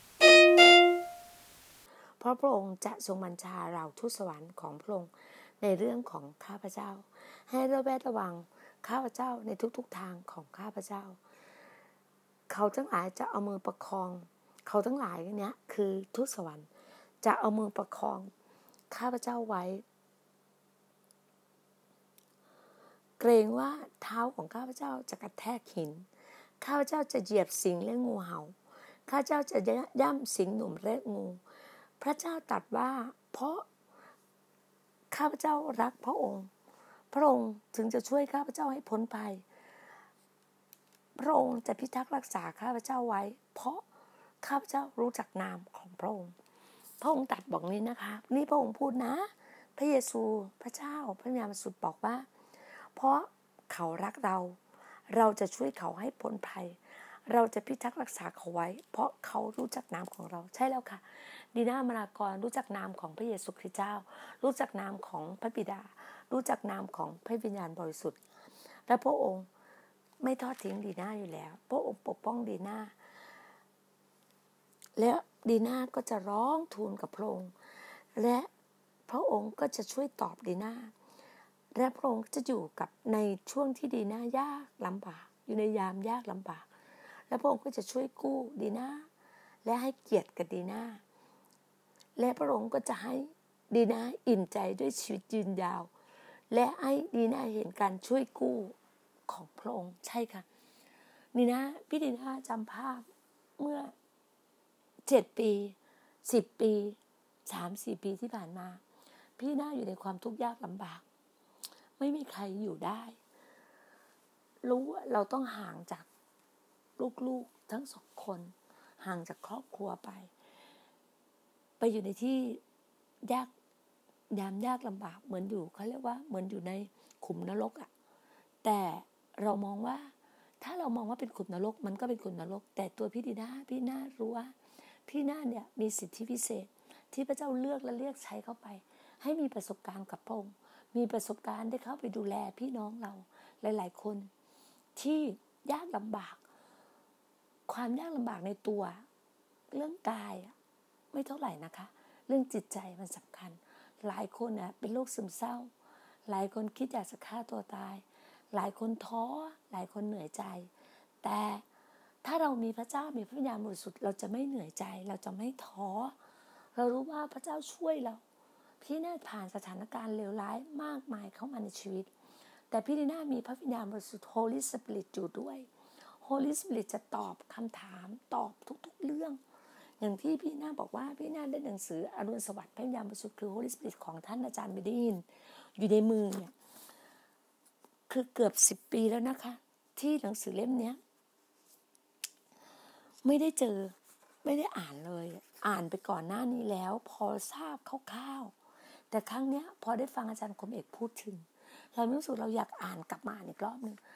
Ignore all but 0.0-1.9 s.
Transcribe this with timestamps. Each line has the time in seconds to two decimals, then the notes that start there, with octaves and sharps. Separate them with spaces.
0.21 F4 D#5
0.58 F5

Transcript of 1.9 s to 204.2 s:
เพราะพระองค์จะทรงบัญชาเราทุสวรรค์ของพระองค์ในเรื่องของข้าพเจ้าให้ระแวดระวังข้าพเจ้าในทุกๆทางของข้าพเจ้าเขาทั้งหลายจะเอามือประคองเขาทั้งหลายเนี้ยคือทุสวรรค์จะเอามือประคองข้าพเจ้าไว้เกรงว่าเท้าของข้าพเจ้าจะกระแทกหินข้าพเจ้าจะเหยียบสิงและงูเห่าข้าเจ้าจะย่ำสิงหนุ่มและงูพระเจ้าตรัสว่าเพราะข้าพเจ้ารักพระองค์พระองค์ถึงจะช่วยข้าพเจ้าให้พ้นภัยพระองค์จะพิทักษ์รักษาข้าพเจ้าไว้เพราะข้าพเจ้ารู้จักนามของพระองค์พระองค์ตรัสบอกนี้นะคะ นี่พระองค์พูดนะพระเยซูพระเจ้าพระยามสุดบอกว่าเพราะเขารักเราเราจะช่วยเขาให้พ้นภัยเราจะพิทักษ์รักษาเขาไว้ เพราะเขารู้จักนามของเราใช่แล้วค่ะดีน่ามรากรรู้จักนามของพระเยซูคริสต์เจ้ารู้จักนามของพระบิดารู้จักนามของพระวิญญาณบริสุทธิ์และพระองค์ไม่ทอดทิ้งดีน่าอยู่แล้ว พระองค์ปกป้องดีน่าและดีนาก็จะร้องทูลกับพระองค์และพระองค์ก็จะช่วยตอบดีนาและพระองค์จะอยู่กับในช่วงที่ดีน่ายากลำบาก อยู่ในยามยากลำบากและพระองค์ก็จะช่วยกู้ดีนาและให้เกียรติกับดีนาและพระองค์ก็จะให้ดีนาอิ่มใจด้วยชีวิตยืนยาวและให้ดีนาเห็นการช่วยกู้ของพระองค์ใช่ค่ะดีนาพี่ดีนาจำภาพเมื่อเจ็ดปีสิบปีสามสี่ปีที่ผ่านมาพี่น่าอยู่ในความทุกข์ยากลำบากไม่มีใครอยู่ได้รู้ว่าเราต้องห่างจากลูกๆทั้งสองคนห่างจากครอบครัวไปไปอยู่ในที่ยากยามยากลำบากเหมือนอยู่เขาเรียกว่าเหมือนอยู่ในขุมนรกอะ่ะแต่เรามองว่าถ้าเรามองว่าเป็นขุมนรก มันก็เป็นขุมนรก แต่ตัวพี่ดีนาพี่นารู้ว่าพี่นาเนี่ยมีสิทธิพิเศษที่พระเจ้าเลือกและเรียกใช้เข้าไปให้มีประสบการณ์กับพระองค์มีประสบการณ์ได้เข้าไปดูแลพี่น้องเราหลาย ๆ คนที่ยากลำบากความยากลำบากในตัวเรื่องกายไม่เท่าไหร่นะคะเรื่องจิตใจมันสำคัญหลายคนนะเป็นโรคซึมเศร้าหลายคนคิดอยากจะฆ่าตัวตายหลายคนท้อหลายคนเหนื่อยใจแต่ถ้าเรามีพระเจ้ามีพระวิญญาณบริสุทธิ์เราจะไม่เหนื่อยใจ เราจะไม่ท้อเรารู้ว่าพระเจ้าช่วยเราพี่น่าผ่านสถานการณ์เลวร้ายมากมายเข้ามาในชีวิต แต่พี่ดีน่ามีพระวิญญาณบริสุทธิ์ Holy Spirit อยู่ด้วย Holy Spirit จะตอบคำถามตอบ ทุกๆเรื่อง อย่างที่พี่น่าบอกว่าพี่น่าได้หนังสืออรุณสวัสดิ์พระวิญญาณบริสุทธิ์คือ Holy Spirit ของท่านอาจารย์ไม่ได้ยิน อยู่ในมือเนี่ยคือเกือบสิบปีแล้วนะคะที่หนังสือเล่มเนี้ยไม่ได้เจอไม่ได้อ่านเลยอ่านไปก่อนหน้านี้แล้ว พอทราบคร่าวๆแต่ครั้งเนี้ย พอได้ฟังอาจารย์คมเอกพูดถึงเรารู้สึกเราอยากอ่านกลับมาอีกรอบหนึ่ง